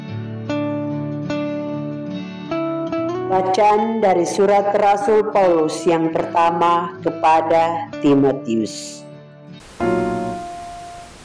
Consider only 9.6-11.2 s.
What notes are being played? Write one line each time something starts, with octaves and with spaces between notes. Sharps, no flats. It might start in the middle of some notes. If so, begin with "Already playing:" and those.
B1 A#2 F#3 F4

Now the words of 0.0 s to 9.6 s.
Bacaan dari surat Rasul Paulus yang pertama kepada Timotius.